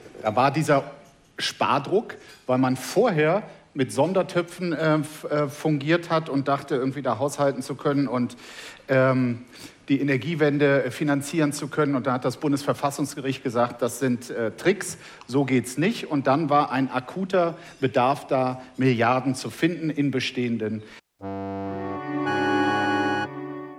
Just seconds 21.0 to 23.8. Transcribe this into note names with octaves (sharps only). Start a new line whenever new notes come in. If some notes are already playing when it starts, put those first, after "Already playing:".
G2
C#3 D4 F#4
G#2 G#5 F#6